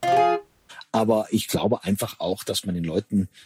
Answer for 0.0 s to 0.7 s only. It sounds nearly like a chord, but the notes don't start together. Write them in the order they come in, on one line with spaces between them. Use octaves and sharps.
F4 F3 G4 G#4